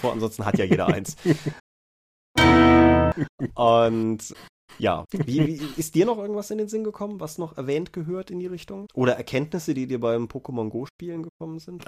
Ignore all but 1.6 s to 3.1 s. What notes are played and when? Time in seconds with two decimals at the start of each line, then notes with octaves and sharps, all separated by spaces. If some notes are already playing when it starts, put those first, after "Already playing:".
2.38 E2 C3 E3 B3 D#4 E4 A4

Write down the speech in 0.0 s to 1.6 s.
vor, ansonsten hat ja jeder eins.